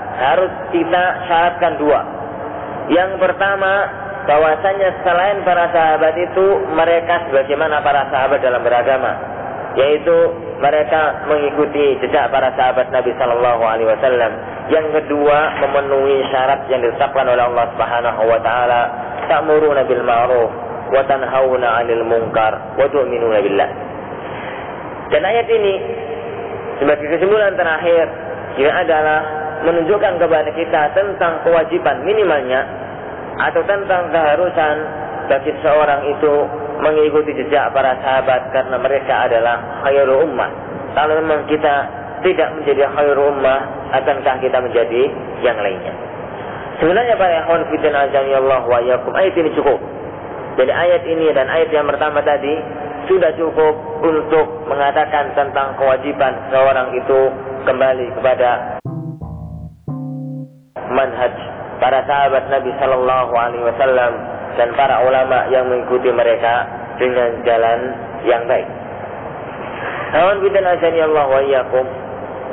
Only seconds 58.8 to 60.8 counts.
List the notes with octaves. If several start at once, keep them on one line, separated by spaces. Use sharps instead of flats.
C3 D#3 E3
A1 D#2
D3 C4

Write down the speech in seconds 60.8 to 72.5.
manhaj para sahabat Nabi Shallallahu Alaihi Wasallam dan para ulama yang mengikuti mereka dengan jalan yang baik. Kawan kita Allah wa.